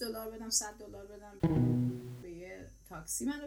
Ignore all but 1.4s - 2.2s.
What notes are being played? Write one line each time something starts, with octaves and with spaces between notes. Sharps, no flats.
E3
D#3
B2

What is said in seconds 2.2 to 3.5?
به یه تاکسی منو